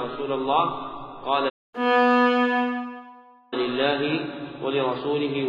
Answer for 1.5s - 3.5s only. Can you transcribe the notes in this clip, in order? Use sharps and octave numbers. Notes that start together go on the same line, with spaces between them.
B3